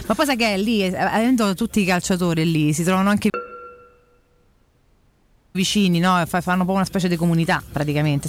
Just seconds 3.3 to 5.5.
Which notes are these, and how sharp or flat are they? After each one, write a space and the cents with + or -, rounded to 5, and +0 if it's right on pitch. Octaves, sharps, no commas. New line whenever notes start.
B4 -35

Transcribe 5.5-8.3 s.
vicini, no? Fa- fanno un po' una specie di comunità praticamente.